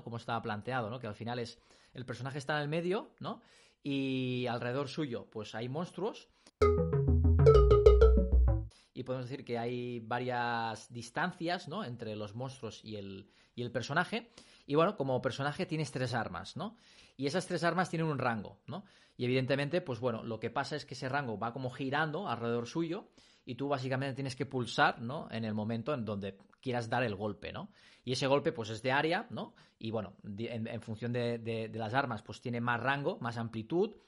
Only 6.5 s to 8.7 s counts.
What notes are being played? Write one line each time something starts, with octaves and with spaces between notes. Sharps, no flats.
E2 G#4
E3
C#3
E2
E2
C#3
A4
B1 G#4
A#2 G#4
B1 G#4
B1 A4
F#3
B1
A2